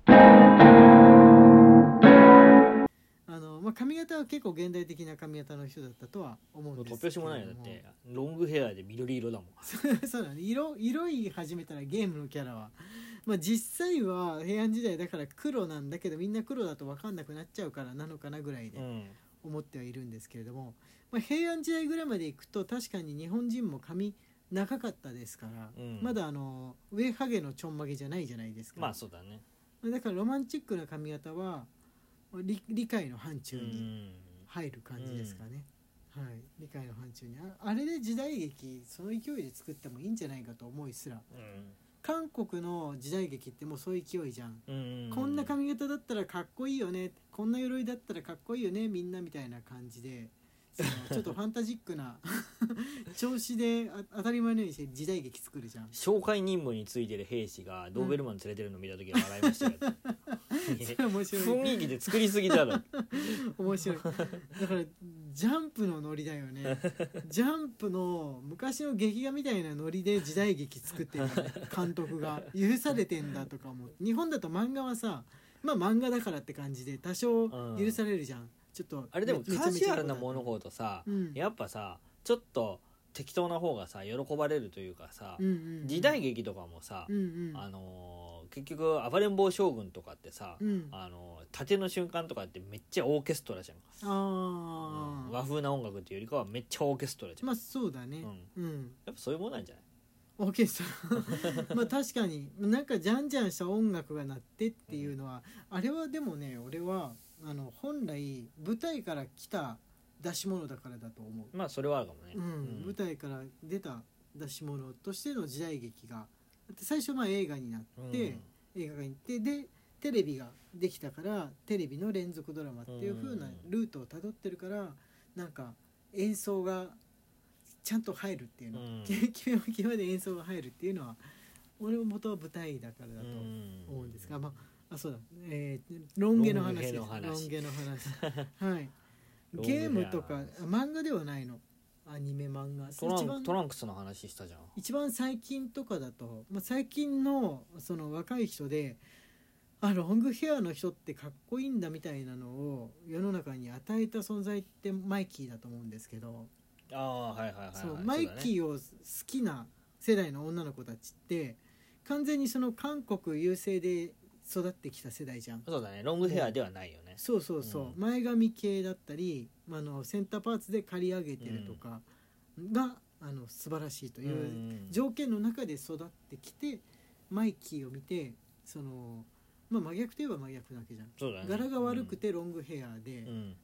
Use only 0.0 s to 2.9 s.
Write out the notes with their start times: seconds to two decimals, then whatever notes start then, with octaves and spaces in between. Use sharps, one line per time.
0.08 G#2 B2 A#3 C4 D#4 G#4
0.59 A2 D3 A#3 C4
2.03 A3 C#4 F#4 B4